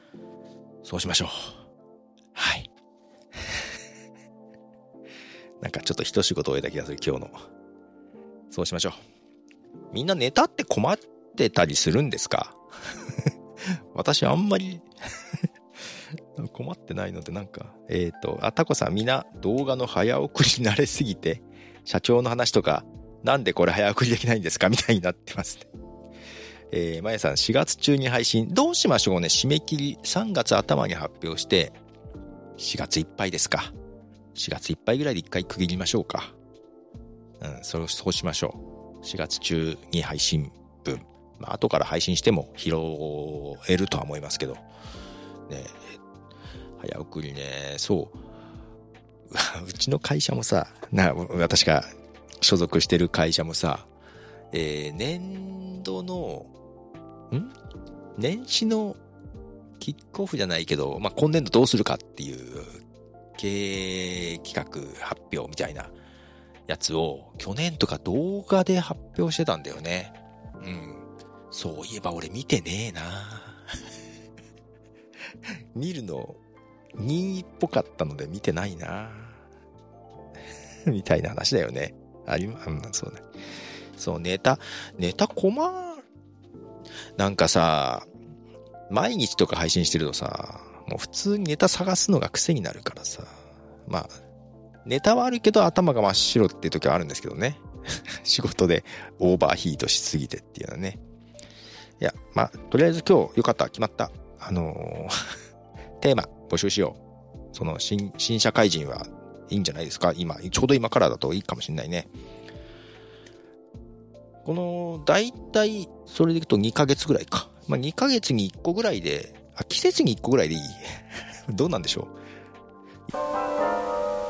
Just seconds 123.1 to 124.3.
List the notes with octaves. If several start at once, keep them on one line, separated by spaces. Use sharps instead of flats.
D4 C5 F#5
G4 B4 E5
G#3 D#4 D5 F5